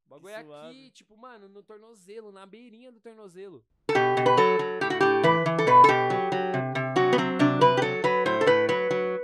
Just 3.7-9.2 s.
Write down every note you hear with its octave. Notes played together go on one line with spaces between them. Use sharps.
A4
B2 G4
B2
B4
F#3 A4
F#3
A2 G4
F#4
A2 G4
E3 B4
E3
A4
B2 B4
A4
B2 G4
F#3
F#3
C3
C3
F#3 F#4
B3
F#3 C4
C3 D4
C3 B4
G4
F#3 A4
F#3 B4
A2 C5
A4
A2 B4
F#3 B4
F#3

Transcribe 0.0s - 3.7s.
O bagulho é aqui, tipo, mano, no tornozelo, na beirinha do tornozelo.